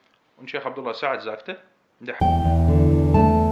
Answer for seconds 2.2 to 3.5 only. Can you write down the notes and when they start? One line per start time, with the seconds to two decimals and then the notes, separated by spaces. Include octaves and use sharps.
2.21 E2 G5
2.44 E2
2.68 D3
2.91 E2
3.14 A3 A5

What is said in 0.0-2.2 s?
Und Sheikh Abdullah Sa'ad sagte, der